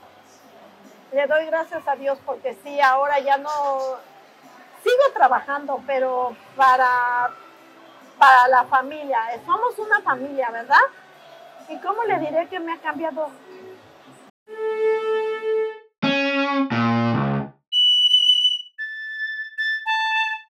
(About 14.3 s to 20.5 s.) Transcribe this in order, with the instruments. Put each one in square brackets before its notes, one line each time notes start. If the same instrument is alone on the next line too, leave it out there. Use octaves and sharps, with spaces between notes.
[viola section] A4
[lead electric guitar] C#4
A#2
C#2
[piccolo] F#7
A6
A6
A5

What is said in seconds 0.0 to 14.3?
Le doy gracias a Dios porque sí, ahora ya no sigo trabajando, pero para, para la familia. Somos una familia, ¿verdad? ¿Y cómo le diré que me ha cambiado?